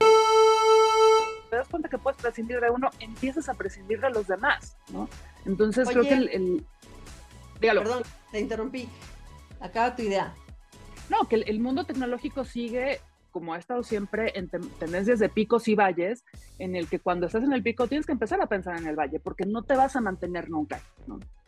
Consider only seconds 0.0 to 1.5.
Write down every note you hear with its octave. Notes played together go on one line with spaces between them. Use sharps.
A4